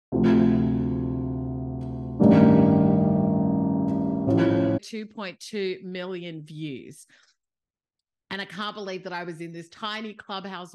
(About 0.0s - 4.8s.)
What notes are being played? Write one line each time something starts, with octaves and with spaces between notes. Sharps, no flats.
D2 C3 F3
A1 G2 D#3 G3 D4
A1 A2 F3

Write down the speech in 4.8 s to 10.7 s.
2.2 million views. And I can't believe that I was in this tiny clubhouse